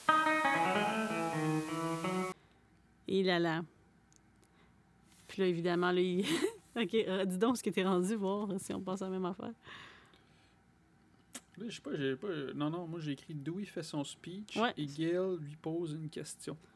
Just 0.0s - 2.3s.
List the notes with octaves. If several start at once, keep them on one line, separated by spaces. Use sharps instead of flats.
D#4
D#4
C#4
E3
F#3
G#3
A3
E3
D#3
E3
F#3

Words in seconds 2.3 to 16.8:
Et là, là. Puis là, évidemment, là, il... OK, euh, dis donc ce que t'es rendu, voir si on pense à la même affaire. Je sais pas, j'ai pas. Non, non, moi j'ai écrit Dewey fait son speech Ouais. et Gail lui pose une question.